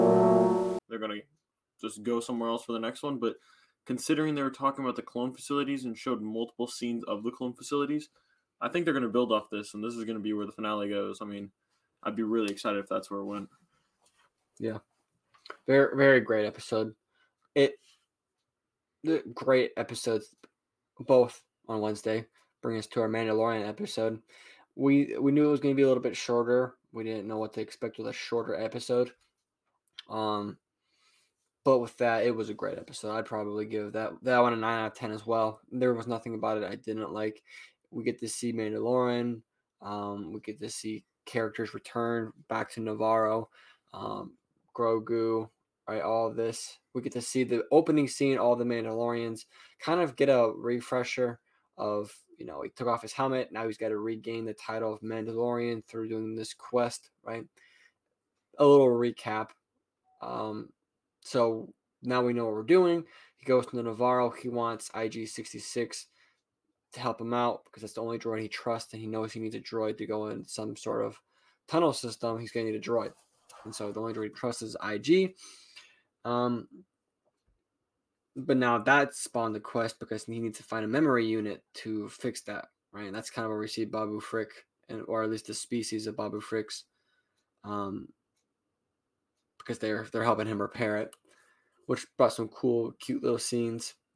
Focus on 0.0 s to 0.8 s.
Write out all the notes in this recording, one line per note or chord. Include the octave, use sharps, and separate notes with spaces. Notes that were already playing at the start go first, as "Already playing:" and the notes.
Already playing: A#2 F#3 A3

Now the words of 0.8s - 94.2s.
They're going to just go somewhere else for the next one. But considering they were talking about the clone facilities and showed multiple scenes of the clone facilities, I think they're going to build off this, and this is going to be where the finale goes. I mean, I'd be really excited if that's where it went. Yeah, very very great episode. It great episodes, both on Wednesday. Bring us to our Mandalorian episode. We we knew it was going to be a little bit shorter. We didn't know what to expect with a shorter episode. Um, but with that, it was a great episode. I'd probably give that that one a nine out of ten as well. There was nothing about it I didn't like. We get to see Mandalorian. Um, we get to see characters return back to Navarro, um, Grogu, right? All of this. We get to see the opening scene, all the Mandalorians, kind of get a refresher of, you know, he took off his helmet. Now he's got to regain the title of Mandalorian through doing this quest, right? A little recap. Um, so now we know what we're doing. He goes to Navarro. He wants IG 66 to help him out because that's the only droid he trusts, and he knows he needs a droid to go in some sort of tunnel system. He's going to need a droid, and so the only droid he trusts is IG. Um, but now that spawned the quest because he needs to find a memory unit to fix that. right? And that's kind of where we see Babu Frick, and or at least the species of Babu Fricks, um, because they're they're helping him repair it, which brought some cool, cute little scenes.